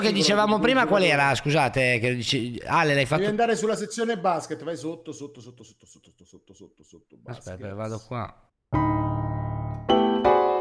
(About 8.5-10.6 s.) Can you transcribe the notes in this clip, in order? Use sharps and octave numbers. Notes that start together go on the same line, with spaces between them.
D1 D#4 B5
A3 B3 E4 G4 G5 F#7
F#4 G#4 C5 D5 G#5 B5